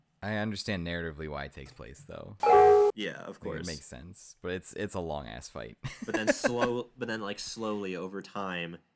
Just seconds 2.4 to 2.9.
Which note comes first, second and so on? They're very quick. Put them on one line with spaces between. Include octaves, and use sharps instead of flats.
G#5 A#4 F#5 G#4